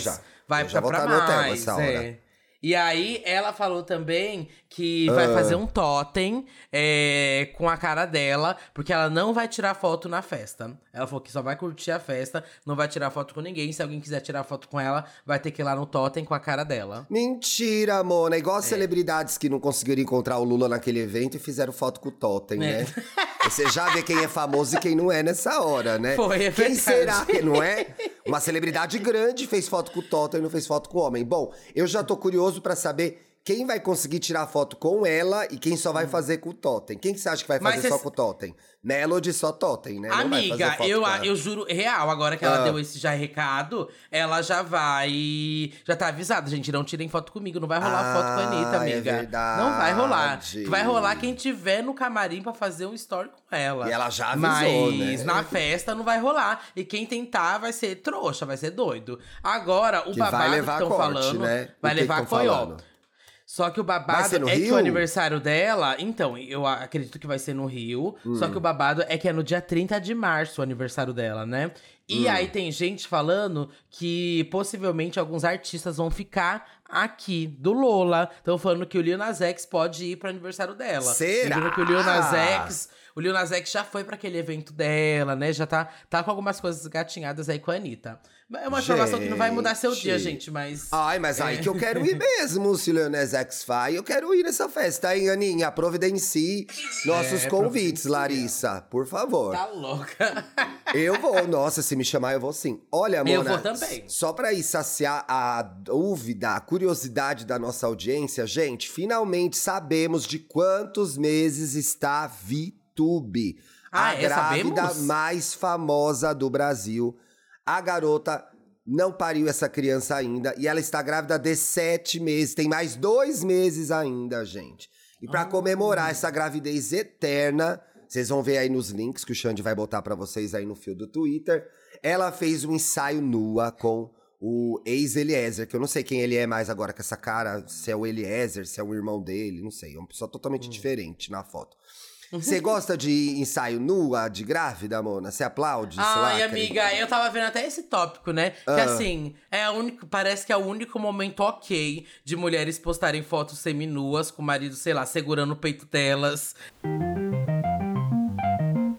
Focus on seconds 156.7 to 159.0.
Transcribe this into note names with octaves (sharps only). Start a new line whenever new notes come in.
D#3 G4
F2 F4
G3 G4
C3 C5
D#3 D#5
F2 F5
G3 G5
C3 C6
A#3
G2
G5
G2 F5
D#3 D#5
A#3 C5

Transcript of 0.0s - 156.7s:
já. Vai pra, pra tá no hotel mais, essa hora. é. E aí, ela falou também que vai Ah. fazer um totem é, com a cara dela, porque ela não vai tirar foto na festa. Ela falou que só vai curtir a festa, não vai tirar foto com ninguém. Se alguém quiser tirar foto com ela, vai ter que ir lá no totem com a cara dela. Mentira, Mona. Igual É. celebridades que não conseguiram encontrar o Lula naquele evento e fizeram foto com o Totem, É. né? Você já vê quem é famoso e quem não é nessa hora, né? Foi, é Quem será que não é? Uma celebridade grande fez foto com o Totem e não fez foto com o homem. Bom, eu já tô curioso pra saber quem vai conseguir tirar foto com ela e quem só vai fazer com o Totem. Quem que você acha que vai Hum. Mas fazer só com o Totem? Melody só Totem, né? Amiga, eu, eu juro, real, agora que ela Ah. deu esse já recado, ela já vai. Já tá avisada, gente. Não tirem foto comigo, não vai rolar Ah, foto com a Anitta, é amiga. verdade. Não vai rolar. Vai rolar quem tiver no camarim pra fazer um story com ela. E ela já avisou, Mas né? na festa não vai rolar. E quem tentar vai ser trouxa, vai ser doido. Agora, o Que vai babado levar que estão falando. né? Vai levar que Só que o babado ser no é que Rio? o aniversário dela. Então, eu acredito que vai ser no Rio. Hum. Só que o babado é que é no dia 30 de março o aniversário dela, né? E Hum. aí tem gente falando que possivelmente alguns artistas vão ficar aqui, do Lola. Estão falando que o Lil Nas X pode ir pro aniversário dela. Será? Lembrando que o Lil Nas X. O Lil Nas X já foi pra aquele evento dela, né? Já tá, tá com algumas coisas gatinhadas aí com a Anitta. É uma informação que não vai mudar seu dia, Gente. mas. Ai, mas aí que eu quero ir mesmo, se o Leonés X vai, eu quero ir nessa festa, hein, Aninha? Providencie nossos É, convites. Larissa, por favor. Tá louca. Eu vou, nossa, se me chamar eu vou sim. Olha, Mona, Eu vou também. só pra ir saciar a dúvida, a curiosidade da nossa audiência, gente, finalmente sabemos de quantos meses está VTube. Ah, a é? grávida Sabemos? mais famosa do Brasil. A garota não pariu essa criança ainda e ela está grávida de sete meses. Tem mais dois meses ainda, gente. E Ah. pra comemorar essa gravidez eterna, vocês vão ver aí nos links que o Xande vai botar pra vocês aí no fio do Twitter. Ela fez um ensaio nua com o ex-Eliezer, que eu não sei quem ele é mais agora com essa cara, se é o Eliezer, se é o irmão dele, não sei. É uma pessoa totalmente Hum. diferente na foto. Você gosta de ensaio nua de grávida, Mona? Você aplaude? Ai, amiga, eu tava vendo até esse tópico, né? Que Ah. assim, é o único, parece que é o único momento ok de mulheres postarem fotos seminuas com o marido, sei lá, segurando o peito delas